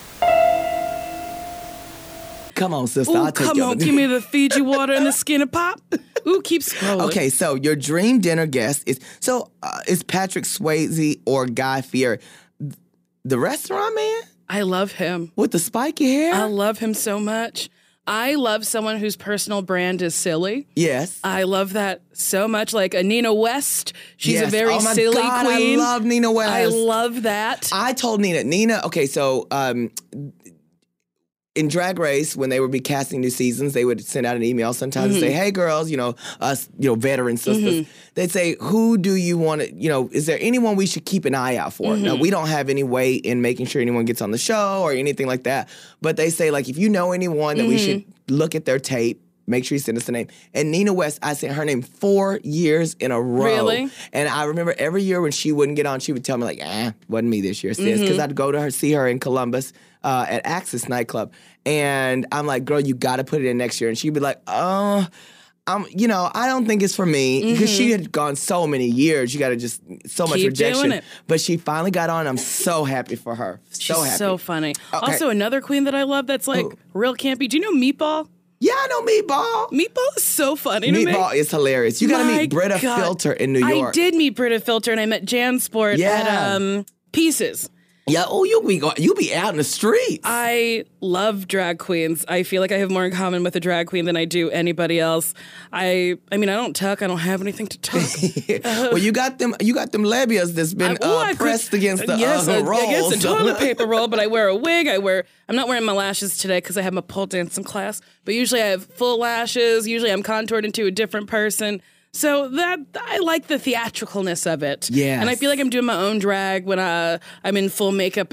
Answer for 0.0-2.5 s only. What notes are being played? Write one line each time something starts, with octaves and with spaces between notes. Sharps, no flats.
F5
E5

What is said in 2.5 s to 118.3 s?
Come on, sister. Ooh, I'll take come on, give me the Fiji water and the skinny pop. Ooh, keep scrolling. Okay, so your dream dinner guest is so uh, is Patrick Swayze or Guy Fieri, the restaurant man I love him. with the spiky hair. I love him so much. I love someone whose personal brand is silly. yes. I love that so much. Like a Nina West, she's Yes. a very Oh my silly God, I love Nina West. I love that. I told Nina, Nina, okay, so um, in Drag Race, when they would be casting new seasons, they would send out an email sometimes and say, Mm-hmm. "Hey, girls, you know us, you know, veteran sisters." They'd say, "Who do you want to, you know, is there anyone we should keep an eye out for?" Now, Mm-hmm. we don't have any way in making sure anyone gets on the show or anything like that, but they say like, if you know anyone that we should Mm-hmm. look at their tape. Make sure you send us the name. And Nina West, I sent her name four years in a row. Really? And I remember every year when she wouldn't get on, she would tell me like, "Ah, wasn't me this year, sis," because Mm-hmm. I'd go to her, see her in Columbus uh, at Axis nightclub, and I'm like, "Girl, you got to put it in next year," and she'd be like, "Oh." I'm, you know, I don't think it's for me because she had gone so many years. You got to just so much Mm-hmm. Keep rejection. But she finally got on. I'm so happy for her. She's so happy. so funny. Okay. Also, another queen that I love that's like Who? real campy. Do you know Meatball? yeah, I know Meatball. Meatball is so funny. Meatball is hilarious. You got to meet Brita God. Filter in New York. I did meet Brita Filter, and I met Jan Sport Yeah. at um, Pieces. Yeah. Oh, you be go- you be out in the streets. I love drag queens. I feel like I have more in common with a drag queen than I do anybody else. I I mean I don't tuck. I don't have anything to tuck. well, you got them. You got them labias that's been Ooh, uh, I could- pressed against the yes, uh, uh, rolls. against the toilet paper roll. But I wear a wig. I wear. I'm not wearing my lashes today because I have my pole dancing class. But usually I have full lashes. Usually I'm contoured into a different person. So that I like the theatricalness of it. Yes. and I feel like I'm doing my own drag when uh, I'm in full makeup